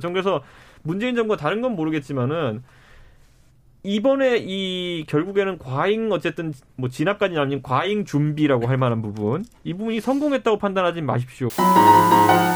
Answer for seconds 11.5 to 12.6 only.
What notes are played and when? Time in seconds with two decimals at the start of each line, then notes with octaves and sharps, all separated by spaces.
11.58 F#3 B5
11.76 G#2 A#5
11.87 A#5
11.93 F3 B5
12.11 G#2 A#5
12.29 F3 F#5